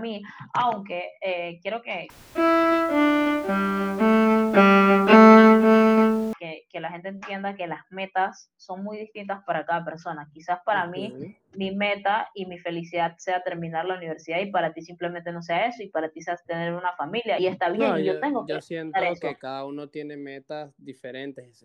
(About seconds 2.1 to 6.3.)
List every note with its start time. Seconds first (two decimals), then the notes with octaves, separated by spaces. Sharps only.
2.37 E4
2.91 D4
3.46 G3
4.00 A3
4.54 G3
5.08 A3
5.62 A3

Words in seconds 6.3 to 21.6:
que, que, la gente entienda que las metas son muy distintas para cada persona. Quizás para mí, mi meta y mi felicidad sea terminar la universidad y para ti simplemente no sea eso y para ti sea tener una familia y está bien. y yo, tengo que yo siento que cada uno tiene metas diferentes.